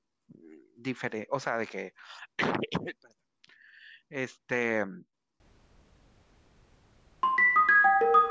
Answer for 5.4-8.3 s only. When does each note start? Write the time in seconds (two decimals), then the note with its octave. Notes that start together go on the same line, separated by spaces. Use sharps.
7.23 C6
7.38 B6
7.56 D#6
7.69 G#6
7.84 G5
8.01 A#4
8.14 D#6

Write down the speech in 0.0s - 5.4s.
diferente, o sea, de que, este,